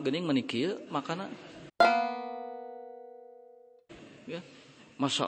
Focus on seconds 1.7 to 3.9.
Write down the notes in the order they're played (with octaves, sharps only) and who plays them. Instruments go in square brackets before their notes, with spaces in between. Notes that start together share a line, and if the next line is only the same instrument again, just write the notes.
[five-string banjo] A#3 B3 F5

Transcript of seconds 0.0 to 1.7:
gening menikir makanan